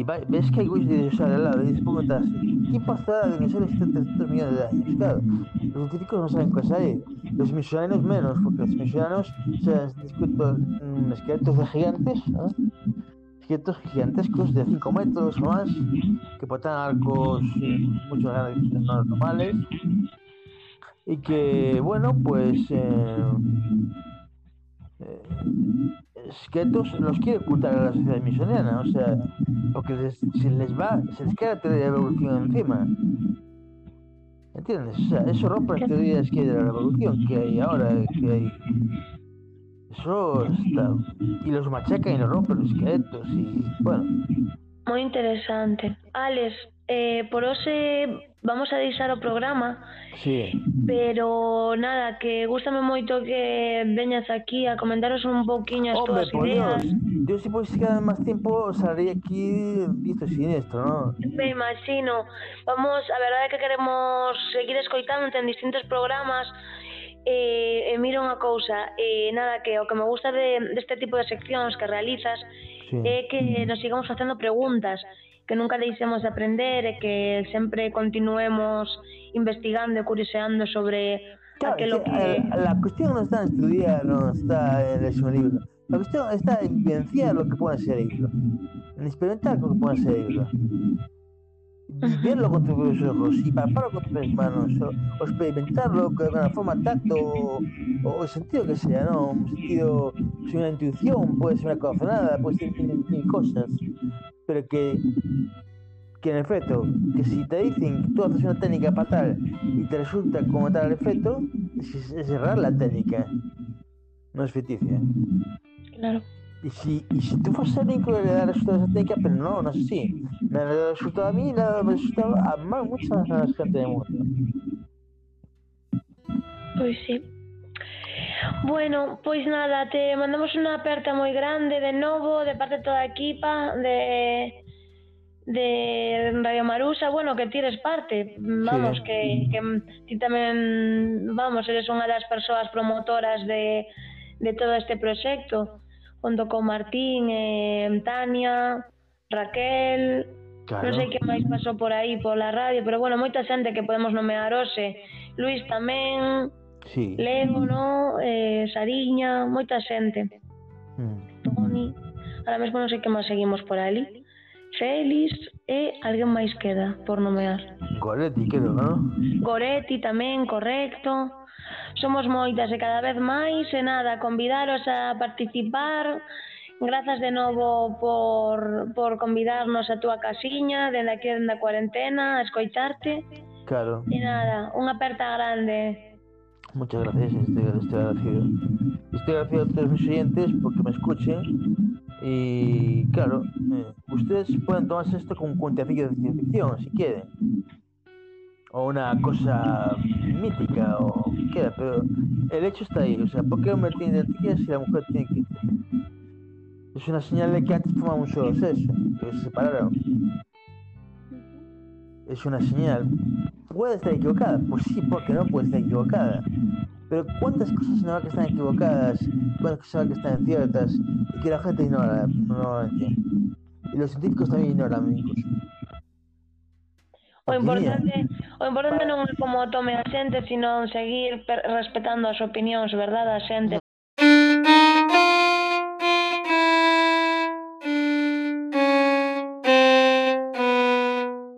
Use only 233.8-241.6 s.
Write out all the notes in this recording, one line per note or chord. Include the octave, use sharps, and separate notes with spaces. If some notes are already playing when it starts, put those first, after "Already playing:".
D4
D#4
F4
F4
E4
D4
C#4
C4
B3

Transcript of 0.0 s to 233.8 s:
ves que hay huellas de dinosaurio al lado y te preguntas, ¿qué pasará de dinosaurios hace 300 millones de años? Claro, los científicos no saben qué hay. Los misioneros menos, porque los misioneros se han descubierto mm, esqueletos de gigantes, ¿no? Esqueletos gigantescos de 5 metros o más, que portan arcos mucho grandes que los normales, y que, bueno, pues eh, eh, esqueletos los quiere ocultar a la sociedad misionera, o sea, porque les, si les va, se les queda la teoría de la revolución encima. ¿Entiendes? O sea, eso rompe las teorías que hay de la revolución que hay ahora, que hay persoas tal, e los machacan e los rompen os esqueletos e, bueno... Moi interesante. Alex, eh, por hoxe vamos a deixar o programa. Sí. Pero nada, que gustame moito que veñas aquí a comentaros un pouquiño as Hombre, túas ideas. Dios, se si podes quedar máis tempo, salarei aquí visto sinistro, ¿no? Me imagino. Vamos, a verdade é que queremos seguir escoitándote en distintos programas, E, e mira unha cousa, e nada, que o que me gusta de, deste tipo de seccións que realizas sí. é que nos sigamos facendo preguntas, que nunca deixemos de aprender e que sempre continuemos investigando e curioseando sobre claro, aquilo que... La, la cuestión no está en estudiar, no está en el libro. La cuestión está en vivenciar lo que puede ser libro, en experimentar lo que puede ser libro verlo con tus ojos y palparlo con tus manos o, experimentarlo de una forma tacto o, sentido que sea, ¿no? Un sentido, si una intuición, puede ser una corazonada, puede ser mil cosas, pero que que en efecto, que si te dicen que tú haces una técnica para tal y te resulta como tal el efecto, es, es errar la técnica, no es ficticia. Claro. Y si, y si tú fueras alguien que le da resultado a técnica, pero no, no es así. Me ha resultado a mí, le ha resultado a más, muchas más gente del mundo. Pois sí. Bueno, pois nada, te mandamos unha aperta moi grande de novo de parte de toda a equipa de de Radio Marusa, bueno, que tires parte, vamos, sí. que, que ti tamén, vamos, eres unha das persoas promotoras de, de todo este proxecto junto con Martín e Tania, Raquel, Claro. Non sei que máis pasou por aí pola radio, pero bueno, moita xente que podemos nomear hoxe. Luis tamén, sí. Leo, no? eh, Sariña, moita xente. Mm. Toni, ahora mesmo non sei que máis seguimos por ali. Félix ¿eh? e alguén máis queda por nomear. Goretti quedo, non? Goretti tamén, correcto. Somos moitas e cada vez máis, e nada, convidaros a participar, Grazas de novo por, por convidarnos a túa casiña, dende aquí, dende a cuarentena, a escoitarte. Claro. E nada, unha aperta grande. Muchas gracias, estoy, estoy agradecido. Estoy agradecido a todos mis oyentes porque me escuchen. Y claro, eh, ustedes pueden tomarse esto como un cuentecillo de ciencia ficción, si quieren. O una cosa mítica o queda, pero el hecho está ahí. O sea, ¿por qué el hombre tiene identidad si la mujer tiene que Es una señal de que antes formaban un solo sexo, que se separaron. Es una señal. ¿Puede estar equivocada? Pues sí, porque no puede estar equivocada. Pero ¿cuántas cosas no que están equivocadas? ¿Cuántas cosas que están ciertas? Y que la gente ignora, no. Y los científicos también ignoran, amigos. O importante, o importante non é como tome a xente, sino seguir respetando as opinións, verdad? A xente